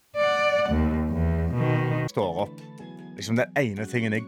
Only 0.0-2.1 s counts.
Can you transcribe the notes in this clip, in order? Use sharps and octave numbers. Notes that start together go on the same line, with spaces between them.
D5 F#5
D#2
E2
B2 D#3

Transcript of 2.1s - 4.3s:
står opp liksom Den ene tingen jeg